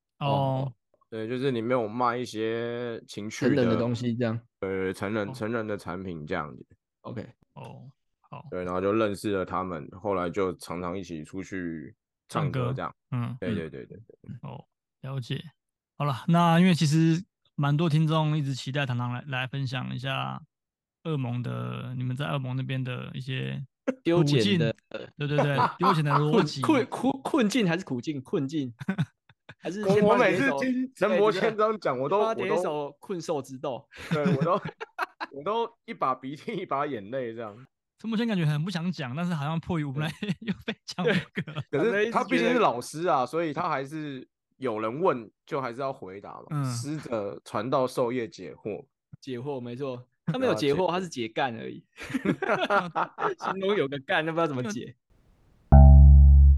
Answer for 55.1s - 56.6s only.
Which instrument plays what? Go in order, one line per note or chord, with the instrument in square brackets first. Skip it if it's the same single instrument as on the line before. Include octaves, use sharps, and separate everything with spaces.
[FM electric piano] C#2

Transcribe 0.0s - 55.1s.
哦，对，就是你没有卖一些情趣的，的东西，这样，呃，成人成人的产品这样子。OK，哦，好，对，然后就认识了他们，后来就常常一起出去唱歌这样。嗯，对对对对对。哦，了解。好了，那因为其实蛮多听众一直期待糖糖来来分享一下恶魔的，你们在恶魔那边的一些丢钱的，对对对，丢钱的逻辑， 困困困境还是苦境？困境。还是我我每次听陈伯谦这样讲，我都我首困兽之斗，对我都我都一把鼻涕一把眼泪这样。陈伯谦感觉很不想讲，但是好像迫于无奈又被讲了个。可是他毕竟是老师啊，所以他还是有人问就还是要回答嘛。师者传道授业解惑，解惑没错，他没有解惑，他是解干而已。心中有个干，那不知道怎么解。